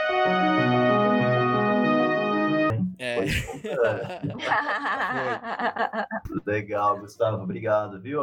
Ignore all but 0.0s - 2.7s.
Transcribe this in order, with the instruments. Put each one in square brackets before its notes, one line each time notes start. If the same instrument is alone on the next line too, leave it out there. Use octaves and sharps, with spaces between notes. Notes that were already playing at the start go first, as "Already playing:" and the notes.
Already playing: [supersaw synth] D#5 F#5
[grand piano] F#4
F#3
D#4
[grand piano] B2 [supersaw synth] D#5
[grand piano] F#4
G#3
B3
[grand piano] B2 [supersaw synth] D#5
[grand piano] F#4
G#3
B3
[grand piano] D#3 [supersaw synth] D#5
[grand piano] F#4
G#3
D#4
D#3